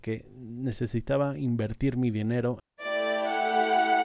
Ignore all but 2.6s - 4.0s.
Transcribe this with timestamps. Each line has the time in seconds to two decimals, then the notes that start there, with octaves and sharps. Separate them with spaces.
2.83 A3 E4 G4 D5
3.31 F#5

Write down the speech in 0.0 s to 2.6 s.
que necesitaba invertir mi dinero